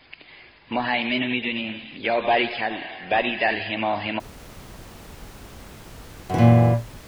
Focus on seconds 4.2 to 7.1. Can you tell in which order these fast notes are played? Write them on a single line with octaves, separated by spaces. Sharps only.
F#2 E3 A#2